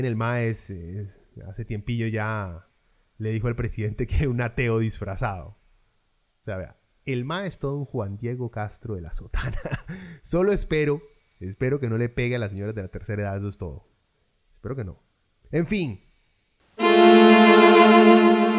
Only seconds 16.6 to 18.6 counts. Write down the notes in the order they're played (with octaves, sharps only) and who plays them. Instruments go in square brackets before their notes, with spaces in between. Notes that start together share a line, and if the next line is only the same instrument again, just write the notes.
[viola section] G#3 A3 F4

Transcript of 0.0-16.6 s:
el Maes hace tiempillo ya le dijo al presidente que un ateo disfrazado. O sea, vea, el Maes es todo un Juan Diego Castro de la sotana. Solo espero, espero que no le pegue a las señoras de la tercera edad, eso es todo. Espero que no. En fin,